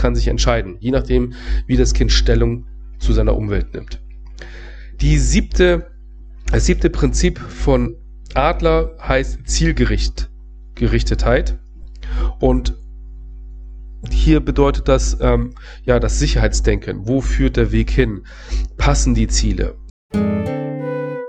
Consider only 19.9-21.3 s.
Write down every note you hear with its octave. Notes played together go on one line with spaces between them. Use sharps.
F2 G#2 G#3 A4 D5
D3 C4
B4